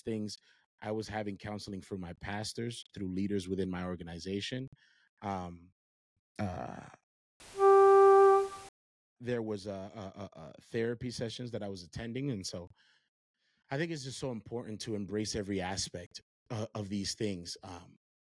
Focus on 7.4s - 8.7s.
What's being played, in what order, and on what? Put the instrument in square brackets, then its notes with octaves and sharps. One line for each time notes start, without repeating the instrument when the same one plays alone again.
[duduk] G4